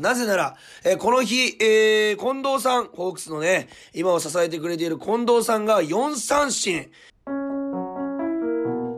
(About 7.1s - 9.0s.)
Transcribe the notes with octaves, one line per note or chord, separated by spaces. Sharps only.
C#4
C#4
F#3
C#4
E4
A#3
B2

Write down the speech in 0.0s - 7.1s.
なぜなら、えー、この日、えー、近藤さん、ホークスのね、今を支えてくれている近藤さんが4三振、